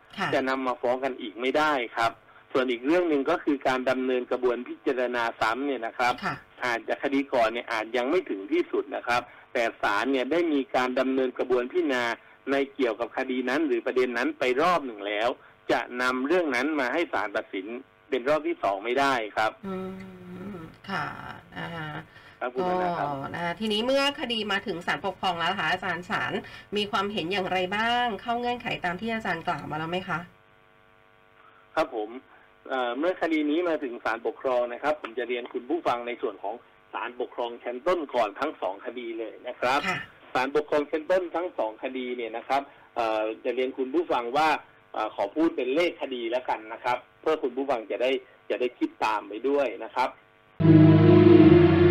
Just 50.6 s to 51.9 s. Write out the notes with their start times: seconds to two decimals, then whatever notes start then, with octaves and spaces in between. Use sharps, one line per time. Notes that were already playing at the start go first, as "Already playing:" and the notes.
Already playing: G#2 D#3 F#3 E4
50.97 F4
51.41 F#2 D3 F#3 F4